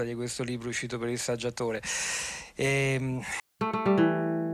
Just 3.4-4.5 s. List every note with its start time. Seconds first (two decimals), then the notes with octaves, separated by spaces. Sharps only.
3.61 A3
3.73 A3
3.86 G3
3.98 E3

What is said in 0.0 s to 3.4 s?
di questo libro uscito per il saggiatore. Ehm,